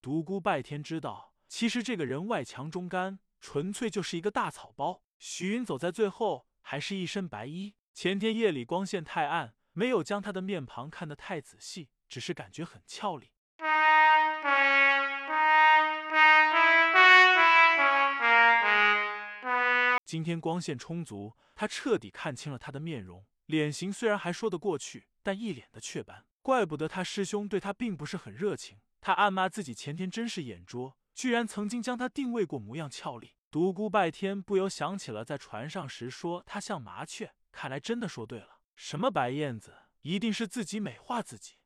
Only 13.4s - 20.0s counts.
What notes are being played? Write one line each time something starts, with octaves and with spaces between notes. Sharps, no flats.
D#4
C#4
D#4
D#4
E4
F#4
E4
C#4
A#3
G#3
B3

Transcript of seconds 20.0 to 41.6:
今天光线充足，他彻底看清了他的面容。脸型虽然还说得过去，但一脸的雀斑，怪不得他师兄对他并不是很热情。他暗骂自己前天真是眼拙。居然曾经将他定位过模样俏丽，独孤拜天不由想起了在船上时说他像麻雀，看来真的说对了。什么白燕子，一定是自己美化自己。